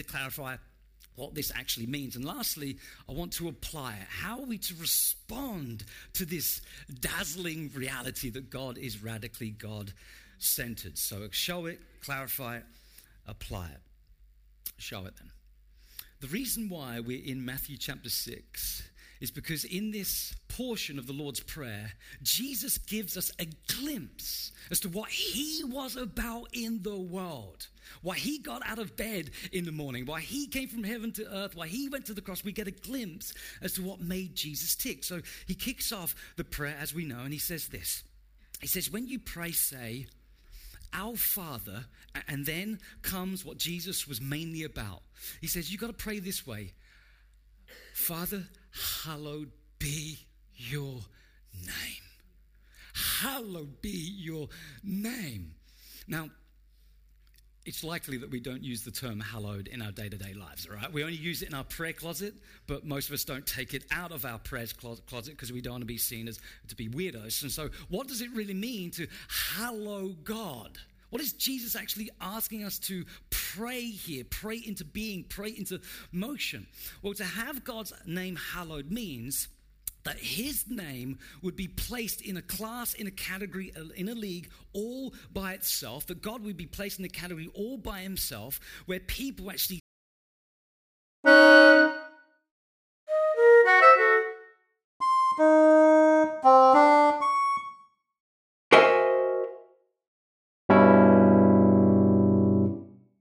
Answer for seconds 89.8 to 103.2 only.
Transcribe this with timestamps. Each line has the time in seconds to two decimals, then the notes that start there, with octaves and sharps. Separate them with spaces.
91.26 C#4 D#4 F#6
93.09 D#5
93.36 A#4
93.66 F#4 F#5
93.81 C5 E5
93.98 F#4 A4
95.01 C6
95.38 D#4
96.44 C4
96.74 D4
97.21 C#6
98.72 F#4 A#4 C5 D#5 E5 G#5
100.69 G2 B2 G3 C#4 E4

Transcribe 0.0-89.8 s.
clarify what this actually means. And lastly, I want to apply it. How are we to respond to this dazzling reality that God is radically God centered. So show it, clarify it, apply it. Show it then. The reason why we're in Matthew chapter 6 is because in this portion of the Lord's Prayer, Jesus gives us a glimpse as to what he was about in the world. Why he got out of bed in the morning, why he came from heaven to earth, why he went to the cross. We get a glimpse as to what made Jesus tick. So he kicks off the prayer, as we know, and he says this He says, When you pray, say, our Father, and then comes what Jesus was mainly about. He says, You've got to pray this way Father, hallowed be your name. Hallowed be your name. Now, it's likely that we don't use the term hallowed in our day to day lives, all right? We only use it in our prayer closet, but most of us don't take it out of our prayer closet because we don't want to be seen as to be weirdos. And so, what does it really mean to hallow God? What is Jesus actually asking us to pray here? Pray into being, pray into motion. Well, to have God's name hallowed means that his name would be placed in a class, in a category, uh, in a league all by itself, that God would be placed in a category all by himself, where people actually